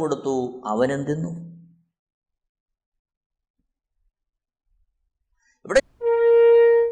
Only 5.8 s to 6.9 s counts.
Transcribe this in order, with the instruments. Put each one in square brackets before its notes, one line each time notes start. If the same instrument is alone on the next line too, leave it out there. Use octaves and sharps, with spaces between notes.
[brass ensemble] A#4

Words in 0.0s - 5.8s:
കൊടുത്തു അവനും തിന്നു. ഇവിടെ